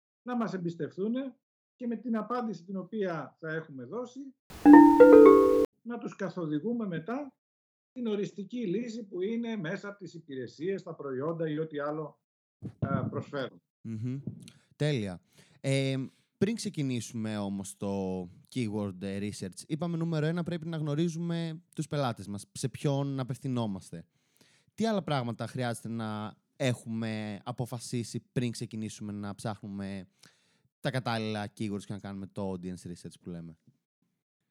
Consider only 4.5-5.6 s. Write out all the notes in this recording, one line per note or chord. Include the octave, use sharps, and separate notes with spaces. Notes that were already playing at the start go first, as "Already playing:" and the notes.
D4
E4
B4
A4
G4